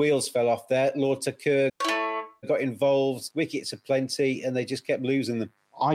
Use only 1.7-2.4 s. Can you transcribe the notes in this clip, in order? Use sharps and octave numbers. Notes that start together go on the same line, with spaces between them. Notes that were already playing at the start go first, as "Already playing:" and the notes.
A3 E4 C#5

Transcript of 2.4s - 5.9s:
got involved, wickets are plenty, and they just kept losing them. I